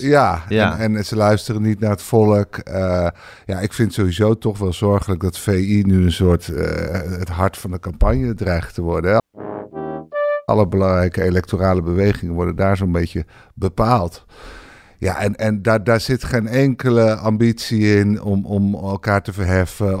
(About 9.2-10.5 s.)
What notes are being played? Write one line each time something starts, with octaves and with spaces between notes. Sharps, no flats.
F#1 C2 G#2
D#2 C#4 E4 G4
D5